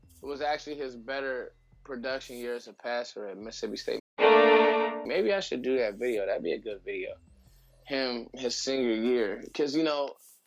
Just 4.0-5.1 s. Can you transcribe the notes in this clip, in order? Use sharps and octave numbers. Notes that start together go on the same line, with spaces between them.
A3 A#3 D4 A#5 D6